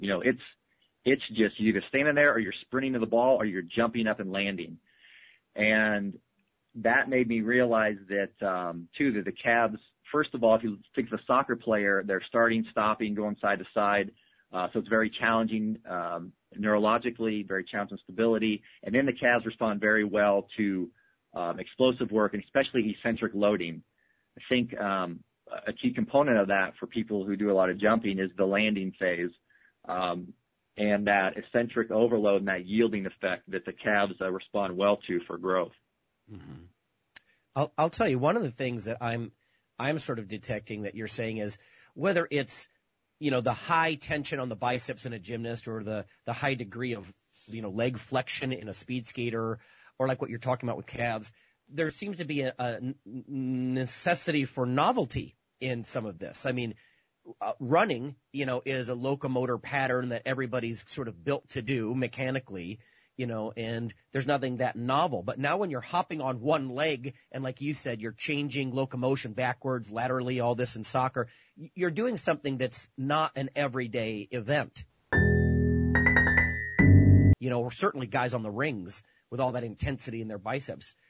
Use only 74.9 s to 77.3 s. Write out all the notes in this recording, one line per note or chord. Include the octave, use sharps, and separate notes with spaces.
E2 B2 G#3 A6
A#6
B6
A#6
A6
B6
G1 F#2 C#3 B6